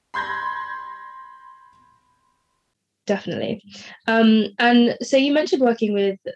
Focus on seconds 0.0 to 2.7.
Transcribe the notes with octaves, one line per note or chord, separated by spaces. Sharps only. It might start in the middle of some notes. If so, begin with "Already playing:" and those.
B5 C6 G6 G#6 A#6